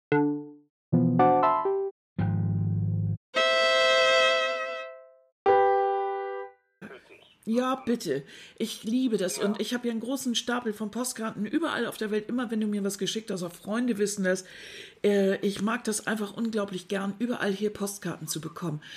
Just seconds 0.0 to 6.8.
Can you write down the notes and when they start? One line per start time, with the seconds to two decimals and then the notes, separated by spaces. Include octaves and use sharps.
0.12 D3
0.92 B2 E3 F3 B3
1.19 D4 F#4 C5 F#5 A5 D6
1.43 E5 A5 B5 C6 E6
1.65 G4
2.19 G#1 G#2 F3
3.34 C5 E5
5.46 G4 B4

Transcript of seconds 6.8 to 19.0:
für dich. Ja, bitte. Ich liebe das. Ja. Und ich habe ja einen großen Stapel von Postkarten überall auf der Welt. Immer wenn du mir was geschickt hast, auch Freunde wissen das. Äh, ich mag das einfach unglaublich gern, überall hier Postkarten zu bekommen.